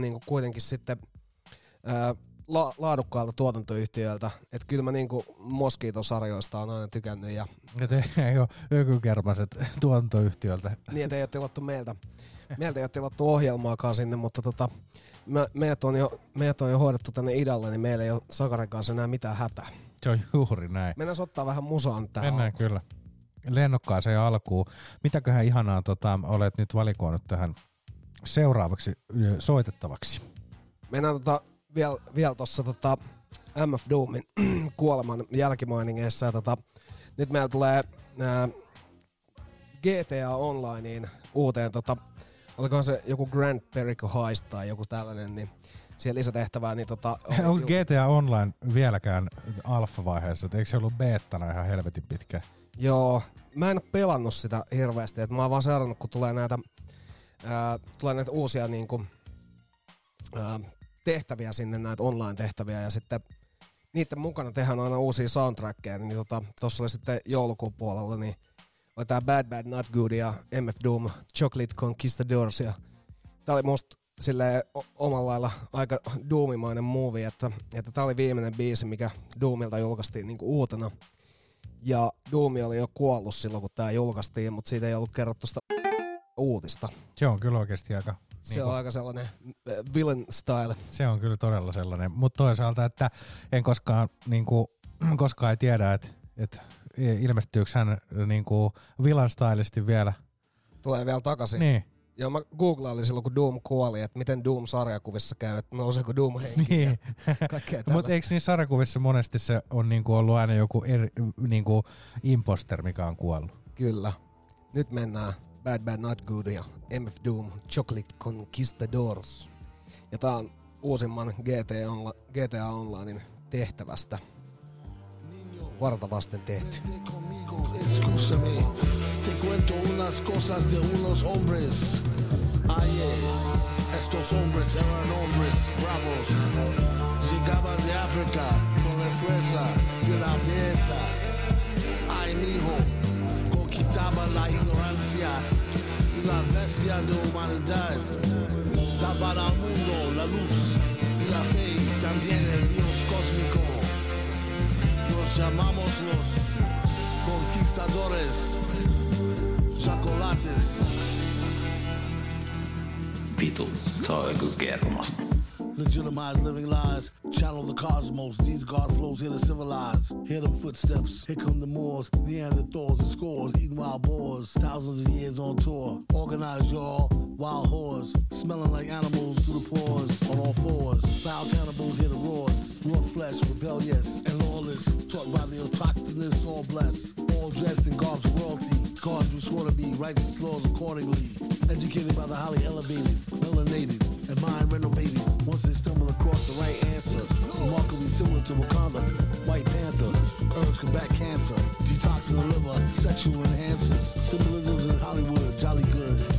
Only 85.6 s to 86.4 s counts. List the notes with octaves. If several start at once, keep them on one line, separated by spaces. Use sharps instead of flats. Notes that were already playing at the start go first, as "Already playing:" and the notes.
G#4
F4
G4
A4
F4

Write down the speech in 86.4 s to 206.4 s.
uutista. Se on kyllä oikeasti aika... Se niinku- on aika sellainen äh, villain style. Se on kyllä todella sellainen, mutta toisaalta, että en koskaan, niin kuin, koskaan ei tiedä, että että ilmestyykö hän niin kuin vilan stylisti vielä. Tulee vielä takaisin. Niin. Joo, mä googlailin silloin, kun Doom kuoli, että miten Doom sarjakuvissa käy, että nouseeko Doom henkiin Niin. Mutta eikö niissä sarjakuvissa monesti se on niinku ollut aina joku eri, niinku imposter, mikä on kuollut? Kyllä. Nyt mennään Bad Bad Not Good ja MF Doom Chocolate Conquistadors. Ja tää on uusimman GTA, Onla- GTA Onlinein tehtävästä varta vasten tehty. Te cuento unas cosas de unos hombres. Ayer, estos hombres eran hombres bravos. Llegaban de África con la fuerza de la belleza. Ay, mijo, conquistaban la ignorancia y la bestia de humanidad. Daban al mundo la luz y la fe, y también el Dios cósmico. Los llamamos los conquistadores, chocolates. Vitu, se on joku kermasta. Legitimize living lies, channel the cosmos. These God flows here to civilize. Hear them footsteps. Here come the Moors, Neanderthals and scores, eating wild boars. Thousands of years on tour. Organize y'all, wild whores, smelling like animals through the pores on all fours. Foul cannibals hear the roars. Raw flesh, rebellious and lawless. Taught by the autochthonous, all blessed. All dressed in garbs of royalty. Gods who swore to be righteous laws accordingly. Educated by the highly elevated, melanated, and mind renovated. Once they stumble across the right answer, remarkably similar to Wakanda, White Panther, herbs combat cancer, detoxing the liver, sexual enhancers, symbolisms in Hollywood, jolly good,